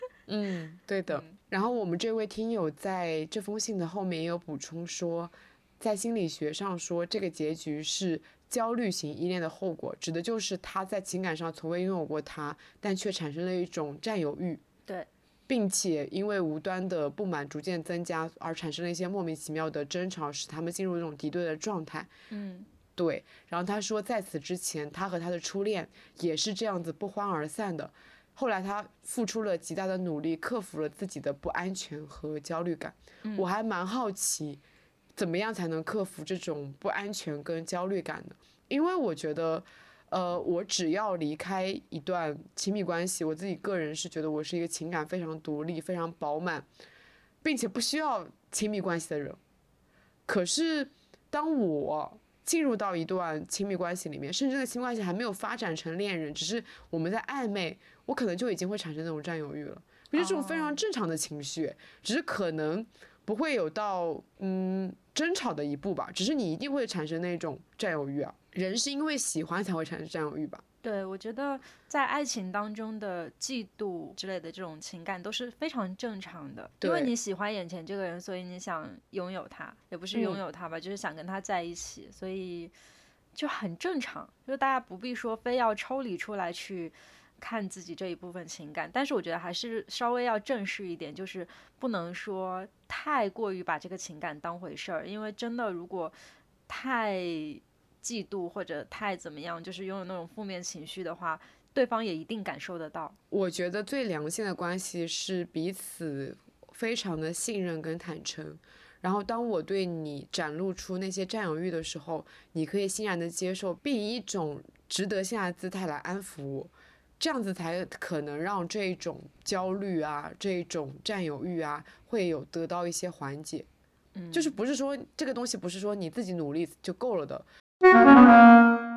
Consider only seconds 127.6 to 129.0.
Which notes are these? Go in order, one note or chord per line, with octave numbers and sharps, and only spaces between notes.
F#4
A#3
C#4
B3
A#3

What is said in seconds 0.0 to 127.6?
嗯，对的。然后我们这位听友在这封信的后面也有补充说，在心理学上说这个结局是。焦虑型依恋的后果，指的就是他在情感上从未拥有过他，但却产生了一种占有欲。对，并且因为无端的不满逐渐增加，而产生了一些莫名其妙的争吵，使他们进入一种敌对的状态。嗯，对。然后他说，在此之前，他和他的初恋也是这样子不欢而散的。后来他付出了极大的努力，克服了自己的不安全和焦虑感。我还蛮好奇，怎么样才能克服这种不安全跟焦虑感呢？因为我觉得，呃，我只要离开一段亲密关系，我自己个人是觉得我是一个情感非常独立、非常饱满，并且不需要亲密关系的人。可是当我进入到一段亲密关系里面，甚至这个亲密关系还没有发展成恋人，只是我们在暧昧，我可能就已经会产生那种占有欲了。我觉得这种非常正常的情绪，只是可能不会有到嗯争吵的一步吧，只是你一定会产生那种占有欲啊。人是因为喜欢才会产生占有欲吧？对，我觉得在爱情当中的嫉妒之类的这种情感都是非常正常的，因为你喜欢眼前这个人，所以你想拥有他，也不是拥有他吧，就是想跟他在一起，所以就很正常。就大家不必说非要抽离出来去看自己这一部分情感，但是我觉得还是稍微要正视一点，就是不能说太过于把这个情感当回事儿，因为真的如果太。嫉妒或者太怎么样，就是拥有那种负面情绪的话，对方也一定感受得到。我觉得最良性的关系是彼此非常的信任跟坦诚。然后当我对你展露出那些占有欲的时候，你可以欣然的接受，并以一种值得下的姿态来安抚我，这样子才可能让这种焦虑啊、这种占有欲啊，会有得到一些缓解。就是不是说这个东西不是说你自己努力就够了的，